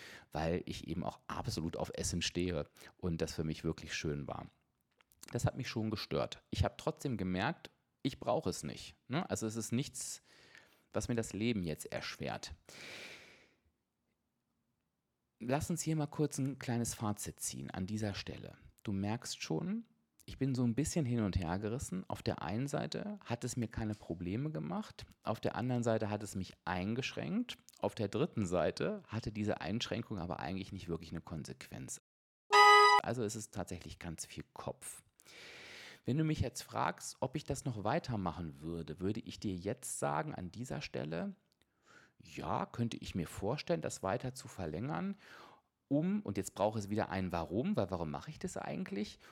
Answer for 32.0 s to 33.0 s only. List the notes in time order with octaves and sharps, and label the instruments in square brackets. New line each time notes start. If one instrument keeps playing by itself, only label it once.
[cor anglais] G#4 [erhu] B5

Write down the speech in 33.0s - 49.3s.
Also ist es tatsächlich ganz viel Kopf. Wenn du mich jetzt fragst, ob ich das noch weitermachen würde, würde ich dir jetzt sagen an dieser Stelle, ja, könnte ich mir vorstellen, das weiter zu verlängern um, und jetzt brauche es wieder ein Warum, weil warum mache ich das eigentlich?